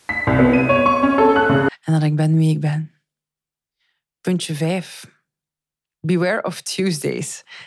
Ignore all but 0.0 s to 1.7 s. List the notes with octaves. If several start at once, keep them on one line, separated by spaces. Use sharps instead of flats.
B6
C2
B3
D#7
C#5
C#6
C#4
A4
F#6
C#3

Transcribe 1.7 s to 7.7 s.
en dat ik ben wie ik ben. Puntje 5. Beware of Tuesdays